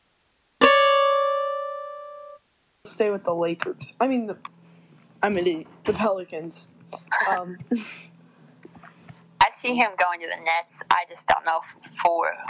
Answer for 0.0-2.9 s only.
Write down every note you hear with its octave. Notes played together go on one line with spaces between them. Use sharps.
C#5 D5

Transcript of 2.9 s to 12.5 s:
stay with the Lakers. I mean, the. I mean an idiot. The Pelicans. Um, I see him going to the Nets. I just don't know for